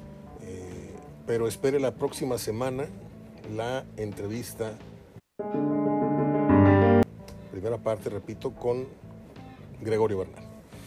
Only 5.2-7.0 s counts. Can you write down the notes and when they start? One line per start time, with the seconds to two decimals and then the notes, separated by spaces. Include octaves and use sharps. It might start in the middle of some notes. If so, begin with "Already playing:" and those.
5.39 G#3
5.54 D3
5.71 G#3
5.86 G#3
6.02 D3
6.18 D3
6.34 G#3
6.49 G2
6.65 G3
6.82 A#3